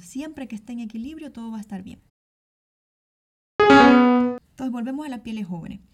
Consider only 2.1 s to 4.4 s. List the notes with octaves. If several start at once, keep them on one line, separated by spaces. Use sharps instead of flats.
G#4
C#4
B3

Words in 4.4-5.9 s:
Entonces volvemos a las pieles jóvenes.